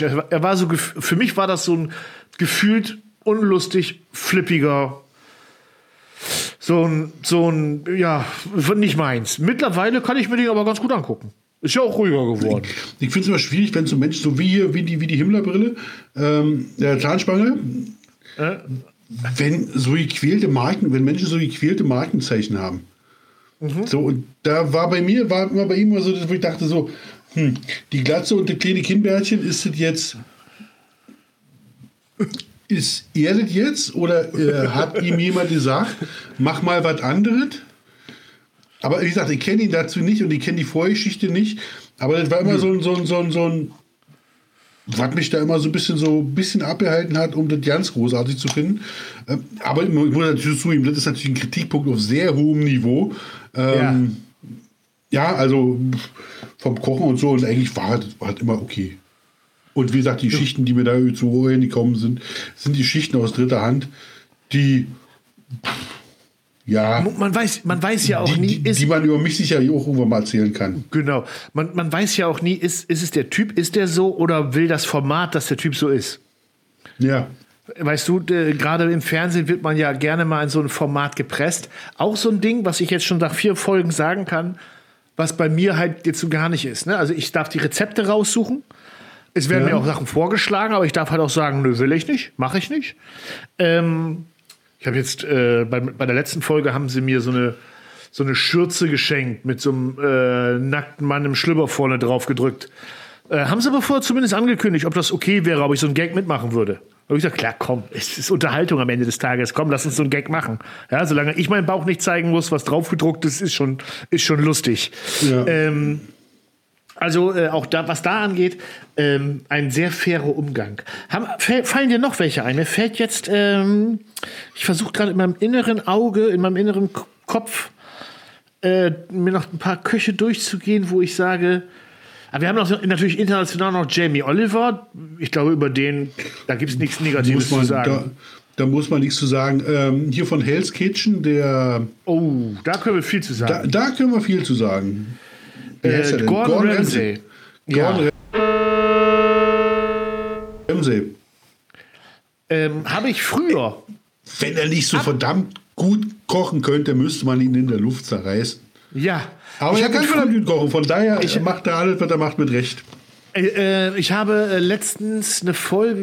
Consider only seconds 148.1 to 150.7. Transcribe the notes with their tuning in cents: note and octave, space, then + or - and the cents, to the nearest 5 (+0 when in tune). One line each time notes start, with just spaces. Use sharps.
A3 -45 A4 +25